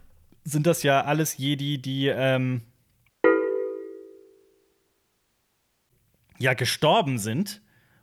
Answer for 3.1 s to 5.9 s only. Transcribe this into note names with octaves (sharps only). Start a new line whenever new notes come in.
E4 F4 G4 A4 B4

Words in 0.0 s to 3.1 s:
sind das ja alles Jedi, die ähm,